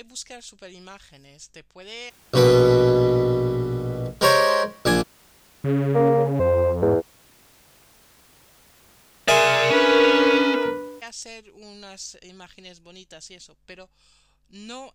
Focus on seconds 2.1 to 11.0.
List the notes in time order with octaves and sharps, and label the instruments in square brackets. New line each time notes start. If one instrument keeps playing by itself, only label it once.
[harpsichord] A#1 B2 B4
G#3 G4 A#4 C5 C#5
A#1 D4 G#5
[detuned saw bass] C#3
[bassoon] A#3
[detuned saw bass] F2 [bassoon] C5
[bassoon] E2 [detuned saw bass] G#2
[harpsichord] G#4 E5 G#5 [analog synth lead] A#4 [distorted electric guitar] D5 C6
[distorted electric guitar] C#4 [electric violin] D4 B4